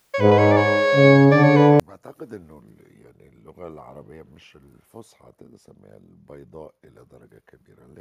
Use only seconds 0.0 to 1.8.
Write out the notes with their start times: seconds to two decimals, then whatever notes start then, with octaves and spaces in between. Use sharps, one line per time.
0.14 C#5
0.20 G#2 B4
0.32 B4
0.39 C#5
0.52 D5
0.57 C#5
0.94 C#3
1.32 D3 D5
1.44 C#5
1.56 B4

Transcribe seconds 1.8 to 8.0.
بعتقد إنه يعني اللغة العربية مش الفصحى تقدر تسميها البيضاء إلى درجة كبيرة اللي